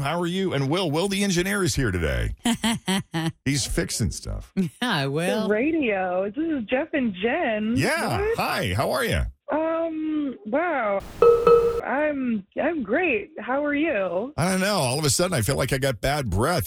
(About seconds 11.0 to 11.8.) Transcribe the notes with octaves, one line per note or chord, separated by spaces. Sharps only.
A#4
A#4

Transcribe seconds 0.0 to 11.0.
How are you? And Will, Will the engineer is here today. He's fixing stuff. Yeah, the well, radio. This is Jeff and Jen. Yeah. What? Hi, how are you? Um. Wow.